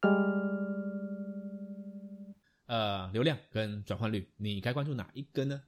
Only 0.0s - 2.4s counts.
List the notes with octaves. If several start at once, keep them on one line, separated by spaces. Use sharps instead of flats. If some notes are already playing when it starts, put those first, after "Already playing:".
G3 G#3 D5 F6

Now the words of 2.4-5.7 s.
呃，流量跟转换率，你该关注哪一个呢？